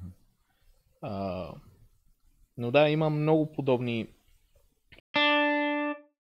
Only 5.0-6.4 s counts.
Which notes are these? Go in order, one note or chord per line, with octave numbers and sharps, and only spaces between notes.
D4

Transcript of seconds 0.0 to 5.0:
А, но да, има много подобни,